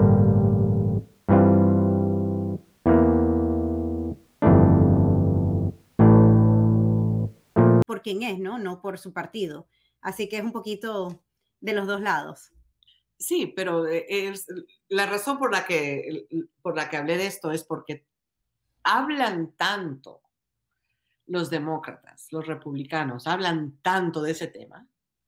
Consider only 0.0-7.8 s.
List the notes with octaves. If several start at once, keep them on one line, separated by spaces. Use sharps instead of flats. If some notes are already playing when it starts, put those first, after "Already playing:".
Already playing: A1 G2 D3 G3 A#3
G2 E3 G3 C4 F4
E2 E3 A#3
G1 F2 E3 A3 D4
A1 A2 E3 A3 D4
A#2 F3 A3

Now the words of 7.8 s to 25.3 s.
por quién es, ¿no? No por su partido. Así que es un poquito de los dos lados. Sí, pero eh, es, la razón por la, que, por la que hablé de esto es porque hablan tanto los demócratas, los republicanos, hablan tanto de ese tema